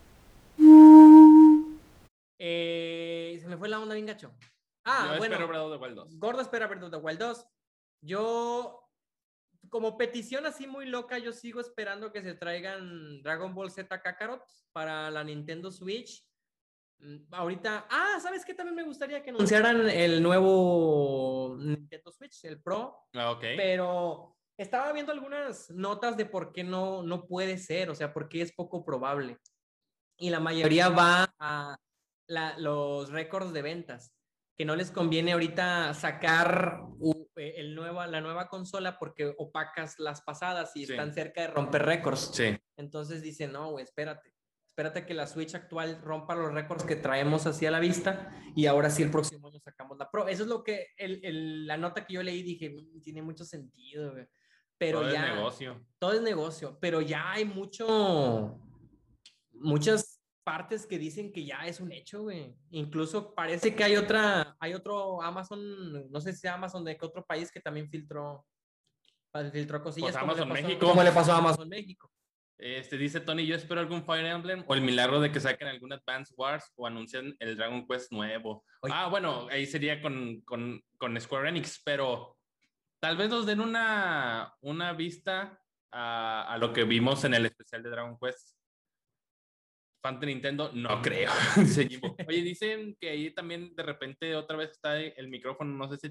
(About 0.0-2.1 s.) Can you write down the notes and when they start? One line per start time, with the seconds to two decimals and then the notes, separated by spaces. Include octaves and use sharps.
0.60 D#4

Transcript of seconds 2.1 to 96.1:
Eh, se me fue la onda bien gacho. Ah, Yo bueno. espero Breath of the Wild 2. Gordo espera Breath of the Wild 2. Yo, como petición así muy loca, yo sigo esperando que se traigan Dragon Ball Z Kakarot para la Nintendo Switch. Mm, ahorita, ah, ¿sabes qué? También me gustaría que anunciaran el nuevo Nintendo Switch, el Pro. Ah, ok. Pero estaba viendo algunas notas de por qué no, no puede ser, o sea, por qué es poco probable. Y la mayoría va a la, los récords de ventas que no les conviene ahorita sacar eh, el nueva, la nueva consola porque opacas las pasadas y están cerca de romper récords. Sí. Entonces dicen, no, güey, espérate. Espérate que la Switch actual rompa los récords que traemos así a la vista y ahora sí el próximo año sacamos la Pro. Eso es lo que el, el, la nota que yo leí dije, mm, tiene mucho sentido, güey. Pero todo ya. es negocio. Todo es negocio, pero ya hay mucho, muchas partes que dicen que ya es un hecho, güey. Incluso parece que hay otra, hay otro Amazon, no sé si Amazon de qué otro país que también filtró, filtró cosillas. Pues Amazon pasó, México. Como le pasó a Amazon México. Este dice Tony, yo espero algún Fire Emblem o el milagro de que saquen algún Advance Wars o anuncien el Dragon Quest nuevo. Oye. Ah, bueno, ahí sería con, con, con Square Enix, pero tal vez nos den una, una vista a, a lo que vimos en el especial de Dragon Quest. Fan de Nintendo, no creo. Oye, dicen que ahí también de repente otra vez está el micrófono, no sé si